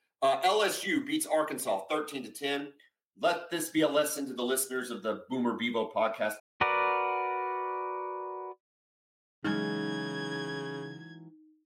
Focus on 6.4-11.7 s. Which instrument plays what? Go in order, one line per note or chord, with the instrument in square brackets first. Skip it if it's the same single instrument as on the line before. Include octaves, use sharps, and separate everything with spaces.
[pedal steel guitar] F#4 A#4 B4 D5 F#5
[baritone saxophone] C#3 [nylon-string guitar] E3 F#3 G#3 [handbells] D#4 [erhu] G#6